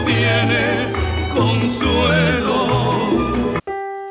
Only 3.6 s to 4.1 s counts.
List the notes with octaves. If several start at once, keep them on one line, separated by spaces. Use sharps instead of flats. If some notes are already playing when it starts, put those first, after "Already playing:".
G4